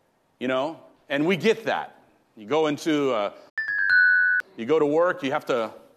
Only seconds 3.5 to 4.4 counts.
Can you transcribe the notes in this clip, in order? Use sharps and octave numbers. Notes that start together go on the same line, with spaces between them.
A6
G#6
G6
F#6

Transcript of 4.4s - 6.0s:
you go to work, you have to,